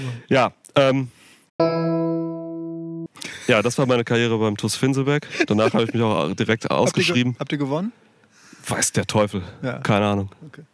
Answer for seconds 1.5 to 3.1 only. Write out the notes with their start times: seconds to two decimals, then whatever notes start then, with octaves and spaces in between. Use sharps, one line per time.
1.60 E3 E4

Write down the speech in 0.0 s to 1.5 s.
Ja, ähm,